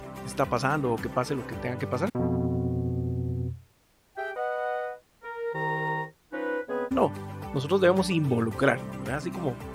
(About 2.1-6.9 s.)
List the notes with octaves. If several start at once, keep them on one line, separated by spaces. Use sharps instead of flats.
F2 B2
G4 G#4 E5 G5
B4 D#5 F#5
A#4
C2 D#3 A#5
F3 C#4 D#4 B4
C#3 G#3 B3 C4 G#4 B4